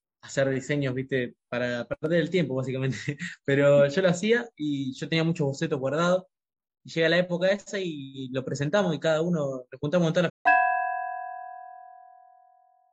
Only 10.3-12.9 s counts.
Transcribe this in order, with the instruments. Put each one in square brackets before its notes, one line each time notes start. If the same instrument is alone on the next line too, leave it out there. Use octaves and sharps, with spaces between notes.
[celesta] F5 F#5 B5 G6 G#6 E7